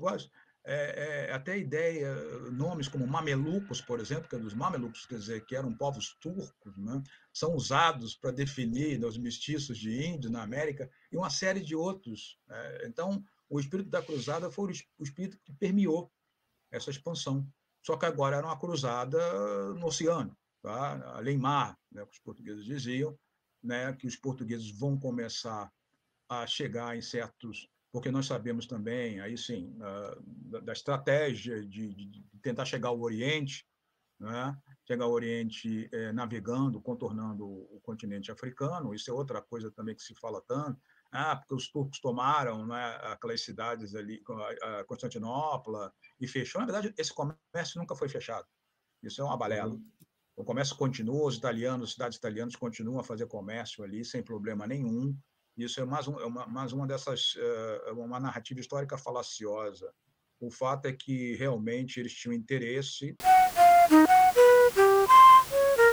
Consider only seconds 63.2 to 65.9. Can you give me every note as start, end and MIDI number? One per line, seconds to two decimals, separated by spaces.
63.25 63.44 78
63.57 63.85 77
63.90 64.05 63
64.08 64.29 78
64.36 64.68 71
64.76 65.05 67
65.08 65.37 84
65.51 65.76 73
65.77 65.88 70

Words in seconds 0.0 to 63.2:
iguais. É, é, até a ideia, nomes como mamelucos, por exemplo, que é dos mamelucos, quer dizer, que eram povos turcos, né, são usados para definir né, os mestiços de índios na América e uma série de outros. É, então, o espírito da cruzada foi o espírito que permeou essa expansão. Só que agora era uma cruzada no oceano, tá? além mar, né, que os portugueses diziam, né, que os portugueses vão começar a chegar em certos porque nós sabemos também, aí sim, da, estratégia de, de, tentar chegar ao Oriente, né? chegar ao Oriente é, navegando, contornando o continente africano, isso é outra coisa também que se fala tanto, ah, porque os turcos tomaram né, aquelas cidades ali, a Constantinopla, e fechou. Na verdade, esse comércio nunca foi fechado. Isso é uma balela. Uhum. O comércio continua, os italianos, as cidades italianas continuam a fazer comércio ali sem problema nenhum. Isso é mais, um, é uma, mais uma dessas, é uma narrativa histórica falaciosa. O fato é que realmente eles tinham interesse